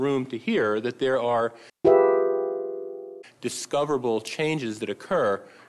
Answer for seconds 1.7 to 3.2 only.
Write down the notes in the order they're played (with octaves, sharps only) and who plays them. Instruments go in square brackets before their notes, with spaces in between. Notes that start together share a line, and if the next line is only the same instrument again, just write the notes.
[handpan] F4 G4 G#4 B4 E5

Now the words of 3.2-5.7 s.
discoverable changes that occur